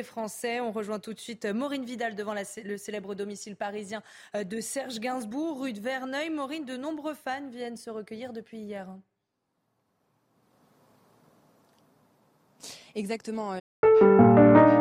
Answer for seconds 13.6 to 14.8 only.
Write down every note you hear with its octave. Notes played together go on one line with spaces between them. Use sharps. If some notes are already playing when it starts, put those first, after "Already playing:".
A4
G3
A#2
D4
D#4